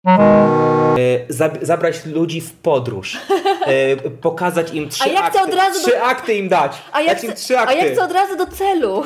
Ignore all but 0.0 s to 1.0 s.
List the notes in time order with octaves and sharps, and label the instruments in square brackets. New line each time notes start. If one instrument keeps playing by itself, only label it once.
[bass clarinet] F#3
[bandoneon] B2 D#3 [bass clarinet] G#3